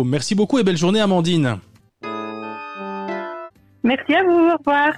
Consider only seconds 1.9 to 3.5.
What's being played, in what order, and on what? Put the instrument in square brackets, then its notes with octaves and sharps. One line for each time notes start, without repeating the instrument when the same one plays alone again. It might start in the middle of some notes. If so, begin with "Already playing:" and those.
[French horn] A2 [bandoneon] D4 E4 A5 [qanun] G#4 [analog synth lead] D#6
[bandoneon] D4 A5 G6
[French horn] G3
[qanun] F4 B4 [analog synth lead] E5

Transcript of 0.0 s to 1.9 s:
Merci beaucoup et belle journée Amandine.